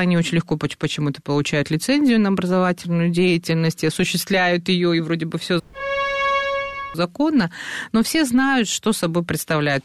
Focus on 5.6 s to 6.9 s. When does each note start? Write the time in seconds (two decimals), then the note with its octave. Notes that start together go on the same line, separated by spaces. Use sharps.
5.79 C#5